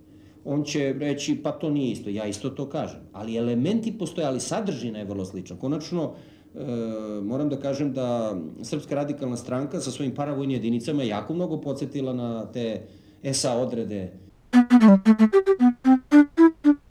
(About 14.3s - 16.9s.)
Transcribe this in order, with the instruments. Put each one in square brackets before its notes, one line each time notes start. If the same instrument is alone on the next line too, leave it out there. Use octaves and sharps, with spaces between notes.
[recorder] B3
B3
A3
G3
A3
A3
G4
G4
B3
C4
D4
E4
D4